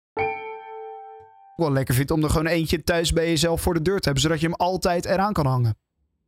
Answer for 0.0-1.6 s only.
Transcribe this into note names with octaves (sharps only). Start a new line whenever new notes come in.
A4 G5 A5 C#7 D7